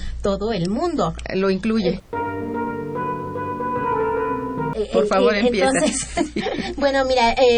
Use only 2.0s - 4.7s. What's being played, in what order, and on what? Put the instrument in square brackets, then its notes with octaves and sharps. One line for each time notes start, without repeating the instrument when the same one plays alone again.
[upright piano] G2 [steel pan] A#4
[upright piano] A#3
[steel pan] A#4
[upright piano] D3
[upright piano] F#3 [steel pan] B4
[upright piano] G2
[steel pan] B4
[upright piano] A#3
[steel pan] B4
[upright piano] C#2 [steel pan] B4
[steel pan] A#4
A4
[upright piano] C#2 [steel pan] A#4
[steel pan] B4
[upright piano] C3
[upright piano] D#3 [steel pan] A#4